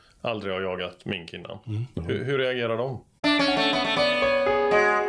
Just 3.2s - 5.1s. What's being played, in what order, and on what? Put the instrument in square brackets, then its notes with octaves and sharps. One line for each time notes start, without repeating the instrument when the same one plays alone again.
[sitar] D4 [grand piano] E5
[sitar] C#4
[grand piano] F#5
[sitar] A3
[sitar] B3 [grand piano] E5
[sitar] A3
[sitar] B3 [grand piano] D5
[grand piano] C#5
G#4
[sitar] G#3 [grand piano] F#4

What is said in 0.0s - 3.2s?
aldrig har jagat mink innan? Hur, hur reagerar de?